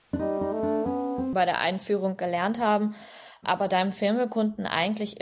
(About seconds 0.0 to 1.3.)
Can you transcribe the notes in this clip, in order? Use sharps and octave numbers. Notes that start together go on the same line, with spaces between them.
D4
G3 D#4
D#4
A3
D4
B3 C#4
C4